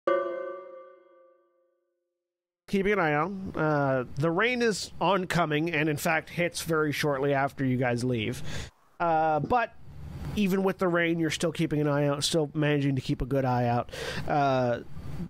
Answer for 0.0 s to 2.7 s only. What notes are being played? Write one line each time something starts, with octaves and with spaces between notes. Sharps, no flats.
F4 F#4 C5 C#5 E5 D6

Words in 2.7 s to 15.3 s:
keeping an eye on. Uh, the rain is oncoming and, in fact, hits very shortly after you guys leave. Uh, but even with the rain, you're still keeping an eye out, still managing to keep a good eye out. Uh,